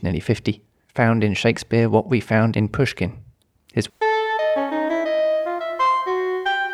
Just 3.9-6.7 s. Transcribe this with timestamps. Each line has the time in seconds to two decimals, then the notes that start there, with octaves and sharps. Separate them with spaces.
4.02 A4
4.39 D#5
4.56 C#4
4.71 D#4
4.90 E4
5.05 D#5
5.46 F4
5.61 E5
5.80 C6
6.07 F#4
6.46 G5